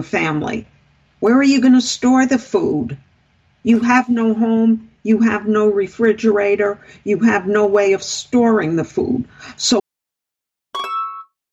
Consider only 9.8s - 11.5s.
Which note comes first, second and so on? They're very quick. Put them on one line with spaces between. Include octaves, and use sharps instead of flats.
C#6 D6 E6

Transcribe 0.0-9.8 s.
family? Where are you going to store the food? You have no home. You have no refrigerator. You have no way of storing the food. So,